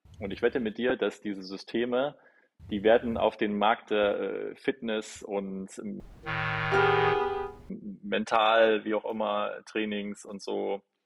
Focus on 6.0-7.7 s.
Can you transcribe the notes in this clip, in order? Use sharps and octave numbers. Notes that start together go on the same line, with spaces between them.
A2 D#3
B3 G4 G#4 F6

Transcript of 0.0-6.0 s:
Und ich wette mit dir, dass diese Systeme, die werden auf den Markt der äh, Fitness und